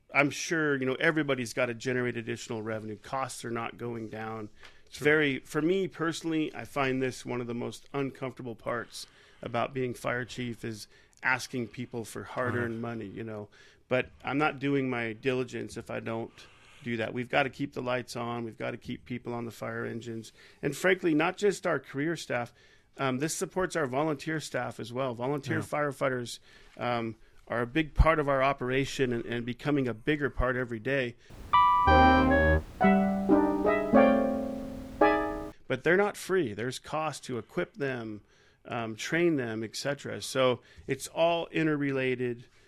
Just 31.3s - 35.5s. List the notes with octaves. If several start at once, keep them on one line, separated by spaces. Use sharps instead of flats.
B5 D6
D#2 C4 G5
C#5
G3 E5 F#5
D4 D#4 G4
G#4 D#5 E5
A3 C4 C#5 D5 F5 G5
D#4 G#4 D5 E5 G#5